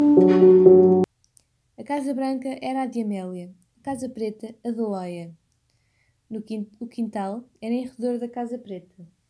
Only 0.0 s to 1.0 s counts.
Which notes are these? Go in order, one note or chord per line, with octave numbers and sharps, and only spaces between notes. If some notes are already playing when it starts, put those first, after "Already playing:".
Already playing: D4
F#3
F#4
F#3